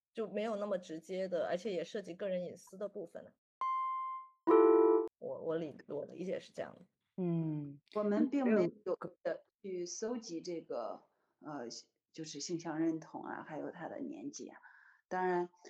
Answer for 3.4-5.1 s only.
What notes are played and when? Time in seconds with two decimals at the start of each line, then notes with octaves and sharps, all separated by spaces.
3.61 C6
4.47 E4 F4 G4 A4